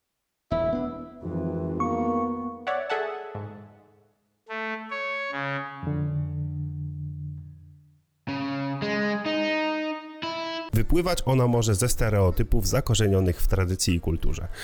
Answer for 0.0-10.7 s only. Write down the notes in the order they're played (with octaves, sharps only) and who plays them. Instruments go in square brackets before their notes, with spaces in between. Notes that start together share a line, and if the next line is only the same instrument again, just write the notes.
[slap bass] E1 E2 [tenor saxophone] E4
[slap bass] B3 D4
[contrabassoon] G#1 [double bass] F2 E3
[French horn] A#3 [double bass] B3 [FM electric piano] C#6
[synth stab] C#5 D5 E5 F#5
G#4 A4 E5 F#5 A5
G#2
[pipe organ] A3
C#5
C#3
[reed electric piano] F2 D3
[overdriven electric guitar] C#3
G#3
D#4
E4